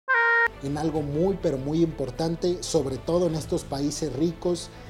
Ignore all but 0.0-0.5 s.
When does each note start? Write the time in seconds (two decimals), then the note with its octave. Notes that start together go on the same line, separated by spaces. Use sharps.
0.09 C5
0.15 A#4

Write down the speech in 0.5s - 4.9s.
en algo muy pero muy importante, sobre todo en estos países ricos